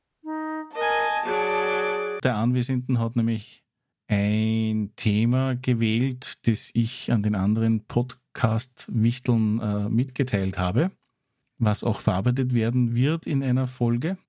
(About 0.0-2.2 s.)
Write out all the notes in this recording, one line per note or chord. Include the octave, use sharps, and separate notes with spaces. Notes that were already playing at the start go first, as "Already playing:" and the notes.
D#4
A#4 D#5 G#5 A5
F#3 G#4 D5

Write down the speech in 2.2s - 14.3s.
Der Anwesenden hat nämlich ein Thema gewählt, das ich an den anderen Podcast-Wichteln äh, mitgeteilt habe, was auch verarbeitet werden wird in einer Folge.